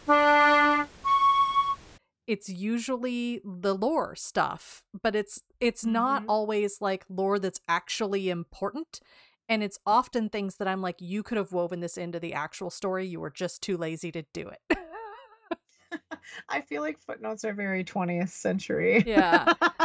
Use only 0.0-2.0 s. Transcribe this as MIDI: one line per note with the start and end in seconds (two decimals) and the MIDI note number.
0.07 0.80 62
1.05 1.71 85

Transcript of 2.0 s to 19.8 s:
it's usually the lore stuff, but it's it's not Mhm. always like lore that's actually important and it's often things that I'm like you could have woven this into the actual story, you were just too lazy to do it. I feel like footnotes are very 20th century. yeah.